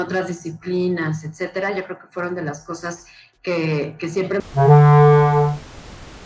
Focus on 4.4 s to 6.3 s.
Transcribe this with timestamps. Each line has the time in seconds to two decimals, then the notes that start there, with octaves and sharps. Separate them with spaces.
4.57 C#3
4.68 D3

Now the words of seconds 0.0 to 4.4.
otras disciplinas, etcétera, yo creo que fueron de las cosas que, siempre